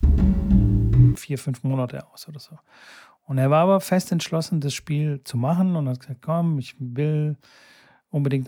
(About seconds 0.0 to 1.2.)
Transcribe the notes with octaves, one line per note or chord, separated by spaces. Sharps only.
D2 C#3
F#3 G3
A1 D4
B2 D4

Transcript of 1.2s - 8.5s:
vier, fünf Monate aus oder so. Und er war aber fest entschlossen, das Spiel zu machen und hat gesagt, komm, ich will unbedingt